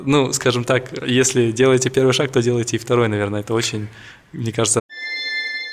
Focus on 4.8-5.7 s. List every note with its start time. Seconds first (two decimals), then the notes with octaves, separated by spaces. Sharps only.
4.94 A6 C7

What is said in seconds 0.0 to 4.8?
ну, скажем так, если делаете первый шаг, то делайте и второй, наверное. Это очень, мне кажется,